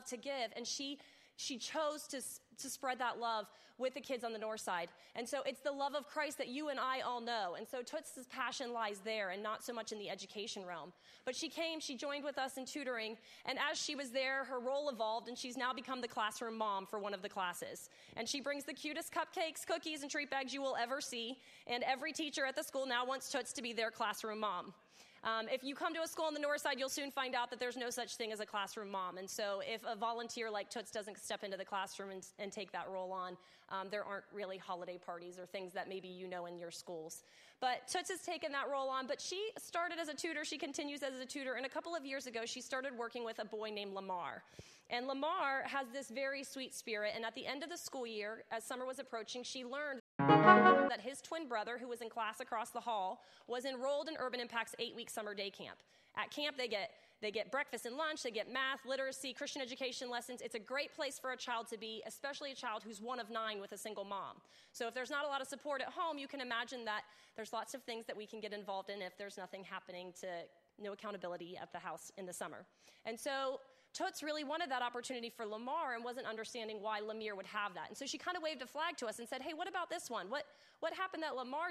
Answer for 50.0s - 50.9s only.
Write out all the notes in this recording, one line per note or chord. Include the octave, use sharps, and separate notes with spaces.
C#3
D#3 G#4
G#3 F#4
A#3
F#4
C#4